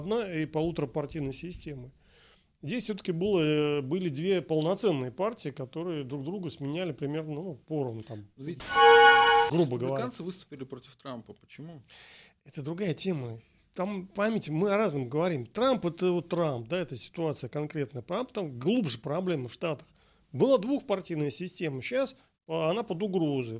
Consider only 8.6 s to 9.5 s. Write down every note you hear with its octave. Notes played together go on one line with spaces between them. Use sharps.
A#4 G#5 C#6 F#6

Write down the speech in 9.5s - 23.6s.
грубо говоря. Американцы выступили против Трампа. Почему? Это другая тема. там, памяти мы о разном говорим. Трамп это вот Трамп, да, это ситуация конкретная. А там глубже проблемы в Штатах. Была двухпартийная система, сейчас она под угрозой,